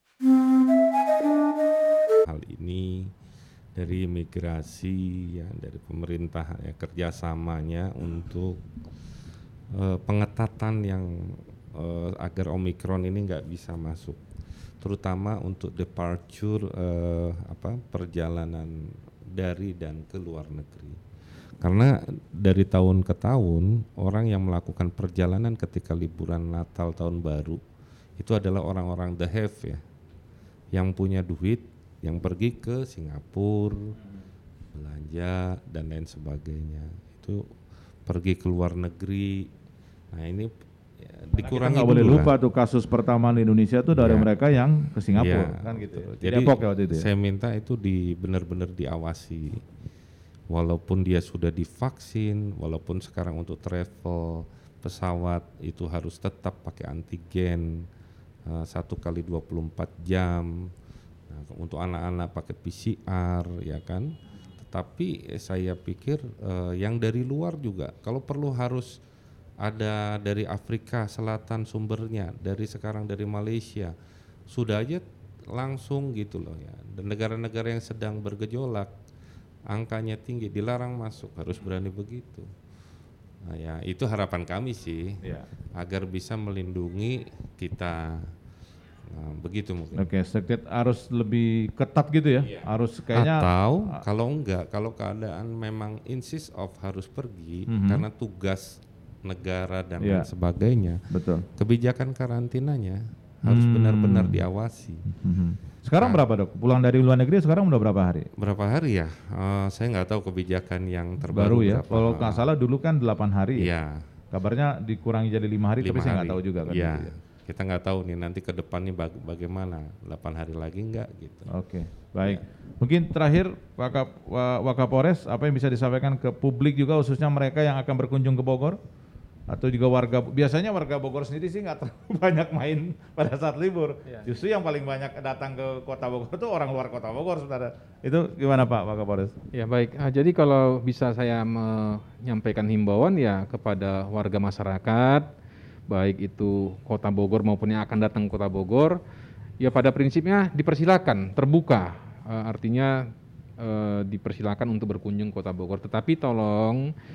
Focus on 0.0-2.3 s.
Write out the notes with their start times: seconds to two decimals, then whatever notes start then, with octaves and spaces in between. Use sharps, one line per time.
0.21 C4
0.68 E5
0.93 G#5
1.07 D#5
1.23 D4
1.57 D#5
2.08 A4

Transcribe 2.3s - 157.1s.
hal ini dari imigrasi ya dari pemerintah ya kerjasamanya untuk eh, pengetatan yang eh, agar omikron ini nggak bisa masuk, terutama untuk departure eh, apa perjalanan dari dan ke luar negeri. Karena dari tahun ke tahun orang yang melakukan perjalanan ketika liburan Natal tahun baru itu adalah orang-orang the have ya, yang punya duit, yang pergi ke Singapura, belanja dan lain sebagainya. Itu pergi ke luar negeri. Nah ini ya, dikurangi nggak boleh lupa tuh kasus pertama di Indonesia tuh dari Ya. mereka yang ke Singapura Iya, kan gitu. Di Jadi Depok ya waktu itu. Ya? saya minta itu di benar-benar diawasi. Walaupun dia sudah divaksin, walaupun sekarang untuk travel pesawat itu harus tetap pakai antigen eh, satu kali 24 jam. Nah, untuk anak-anak pakai PCR ya kan. Tetapi eh, saya pikir eh, yang dari luar juga kalau perlu harus ada dari Afrika Selatan sumbernya, dari sekarang dari Malaysia. Sudah aja langsung gitu loh ya. Dan negara-negara yang sedang bergejolak angkanya tinggi dilarang masuk harus berani begitu. Nah, ya itu harapan kami sih Iya. agar bisa melindungi kita. Nah, begitu mungkin. Oke, sedikit harus lebih ketat gitu ya. Harus kayaknya Atau kalau enggak, kalau keadaan memang insist of harus pergi Mhm. karena tugas negara dan Iya. lain sebagainya, betul. kebijakan karantinanya harus Hmm. benar-benar diawasi. Mhm. Sekarang Nah. berapa dok? Pulang dari luar negeri sekarang udah berapa hari? Berapa hari ya? Eh, saya nggak tahu kebijakan yang Baru terbaru ya. berapa. Kalau nggak salah dulu kan 8 hari. ya? Iya. Kabarnya dikurangi jadi lima hari, tapi lima saya nggak hari. tahu juga kan. Iya. gitu ya. Kita nggak tahu nih nanti ke depannya baga- bagaimana. 8 hari lagi nggak gitu. Oke, baik. Mungkin terakhir Wakap, Wa- Wakapolres apa yang bisa disampaikan ke publik juga khususnya mereka yang akan berkunjung ke Bogor atau juga warga biasanya warga Bogor sendiri sih nggak terlalu banyak main pada saat libur. Iya. Justru yang paling banyak datang ke Kota Bogor itu orang luar Kota Bogor saudara. Itu gimana Pak Wakapolres? Ya baik, Ah, jadi kalau bisa saya menyampaikan himbauan ya kepada warga masyarakat, baik itu Kota Bogor maupun yang akan datang ke Kota Bogor, ya pada prinsipnya dipersilakan, terbuka, Eh, artinya eh, dipersilakan untuk berkunjung ke Kota Bogor. Tetapi tolong